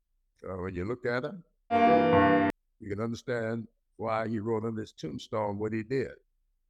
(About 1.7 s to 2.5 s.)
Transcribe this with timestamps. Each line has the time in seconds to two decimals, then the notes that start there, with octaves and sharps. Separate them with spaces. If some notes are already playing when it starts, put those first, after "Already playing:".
Already playing: G2 A#3
1.87 E3
2.13 G2